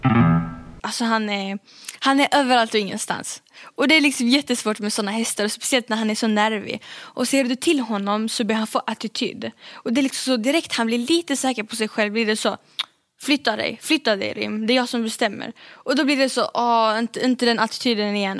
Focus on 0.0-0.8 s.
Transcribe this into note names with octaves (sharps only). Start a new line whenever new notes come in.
C3
A2
A#2
E2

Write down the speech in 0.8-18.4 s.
Alltså han är, han är överallt och ingenstans. Och det är liksom jättesvårt med sådana hästar, och speciellt när han är så nervig. Och ser du till honom så börjar han få attityd. Och det är liksom så direkt han blir lite säker på sig själv blir det så Flytta dig, flytta dig Rim, det är jag som bestämmer. Och då blir det så, åh, inte, inte den attityden igen.